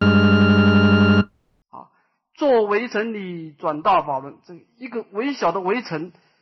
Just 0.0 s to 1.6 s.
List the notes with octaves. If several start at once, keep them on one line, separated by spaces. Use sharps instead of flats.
G2 G#3 F6